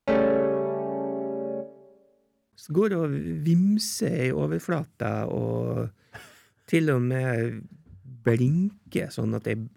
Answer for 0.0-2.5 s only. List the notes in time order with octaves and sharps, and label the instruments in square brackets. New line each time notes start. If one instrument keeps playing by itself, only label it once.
[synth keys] C#3 G3 A3 C#4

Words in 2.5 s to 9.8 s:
Så går og vimser i overflata og til og med blinker sånn at ei